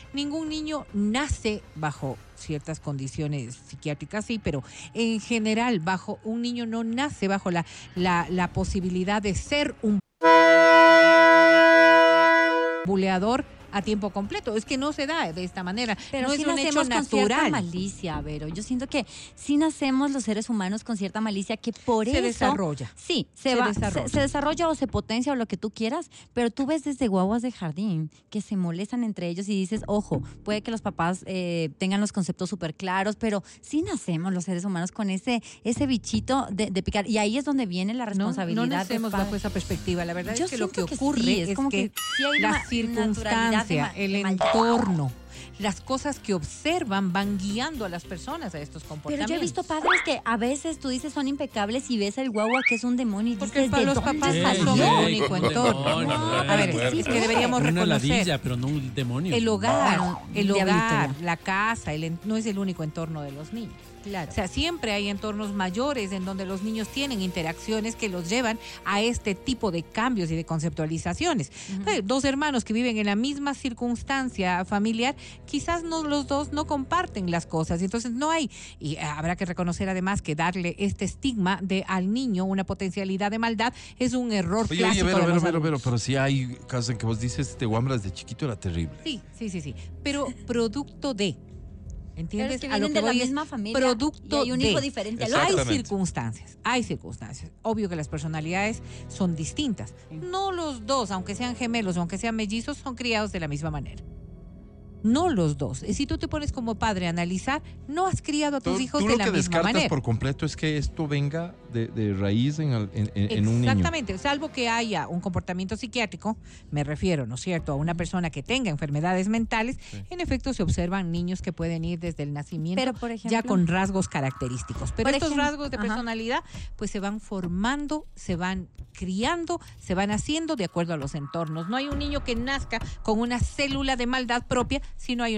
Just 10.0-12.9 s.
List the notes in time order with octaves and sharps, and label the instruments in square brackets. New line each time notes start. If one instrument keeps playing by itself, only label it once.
[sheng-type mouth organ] E4 B4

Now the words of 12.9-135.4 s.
buleador a tiempo completo. Es que no se da de esta manera. Pero no sí es un hecho con natural. malicia, Vero. Yo siento que sí nacemos los seres humanos con cierta malicia que por Se eso... desarrolla. Sí, se, Se va- desarrolla. se- se desarrolla o se potencia o lo que tú quieras, pero tú ves desde guaguas de jardín que se molestan entre ellos y dices, ojo, puede que los papás eh, tengan los conceptos súper claros, pero sí nacemos los seres humanos con ese, ese bichito de, de picar. Y ahí es donde viene la No, responsabilidad. no de nacemos bajo esa perspectiva. La verdad Yo es que lo que que ocurre sí, es, es como que, que sí hay la una circunstancia, el entorno, las cosas que observan van guiando a las personas a estos Pero comportamientos. yo he visto padres que a veces tú dices son impecables y ves el guagua que es un demonio y Porque dices, para ¿de los dónde papás no salió? son el único un entorno. demonio, a ver, es que deberíamos Una reconocer. ladilla, pero no un demonio. El hogar, el hogar, la casa, el en- no es el único entorno de los niños. Claro. O sea, siempre hay entornos mayores en donde los niños tienen interacciones que los llevan a este tipo de cambios y de conceptualizaciones. Eh, Dos hermanos que viven en la misma circunstancia familiar, quizás no los dos no comparten las cosas. Y entonces no hay, y habrá que reconocer además que darle este estigma de al niño una potencialidad de maldad es un error Oye, clásico oye, pero, pero, pero, pero, pero si hay casos en que vos dices, este Wambras de chiquito era terrible. Sí, sí, sí, sí. Pero producto de. ¿Entiendes? Pero es que A lo vienen de la es misma familia Producto y hay un de. hijo diferente al Hay otro. Exactamente. circunstancias, hay circunstancias. Obvio que las personalidades son distintas. No los dos, aunque sean gemelos o aunque sean mellizos, son criados de la misma manera. No los dos. Y si tú te pones como padre a analizar, no has criado a tus Tú, hijos tú de lo la que misma descartas manera. por completo es que esto venga de, de raíz en, al- en- en- en un niño. Exactamente, salvo que haya un comportamiento psiquiátrico, me refiero, ¿no es cierto?, a una persona que tenga enfermedades mentales, en efecto se observan niños que pueden ir desde el nacimiento Pero, por ejemplo- ya con rasgos característicos. Pero estos ejemplo, rasgos de ajá. personalidad pues se van formando, se van criando, se van haciendo de acuerdo a los entornos. No hay un niño que nazca con una célula de maldad propia si no hay